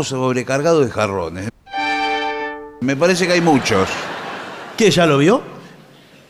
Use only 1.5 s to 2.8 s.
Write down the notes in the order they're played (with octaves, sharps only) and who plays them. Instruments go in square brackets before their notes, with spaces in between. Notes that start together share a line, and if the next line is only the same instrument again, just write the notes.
[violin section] D4 A4 G5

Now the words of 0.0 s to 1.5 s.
sobrecargado de jarrones.